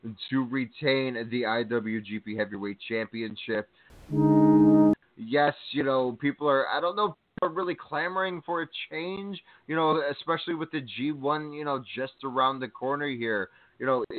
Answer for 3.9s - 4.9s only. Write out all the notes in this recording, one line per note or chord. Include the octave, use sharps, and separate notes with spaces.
D3 G#3 D#4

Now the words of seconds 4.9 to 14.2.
Yes, you know people are. I don't know are really clamoring for a change. You know, especially with the G1, you know, just around the corner here. You know